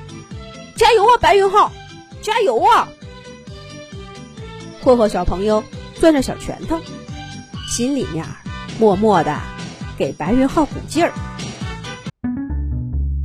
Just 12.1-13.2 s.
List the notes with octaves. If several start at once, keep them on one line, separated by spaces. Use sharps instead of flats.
B3
C#4
C#2 D4
B2
C#2